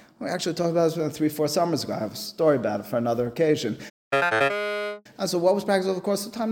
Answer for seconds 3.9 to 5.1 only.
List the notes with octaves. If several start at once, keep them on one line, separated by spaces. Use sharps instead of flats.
C#3
F3
A2
C#3
G#3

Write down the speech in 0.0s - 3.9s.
We actually talked about this three, four summers ago. I have a story about it for another occasion.